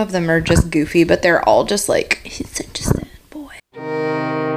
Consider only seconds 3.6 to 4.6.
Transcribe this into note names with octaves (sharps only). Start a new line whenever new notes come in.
C3 D#3 A#4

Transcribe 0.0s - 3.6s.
of them are just goofy, but they're all just like he's such a sad boy.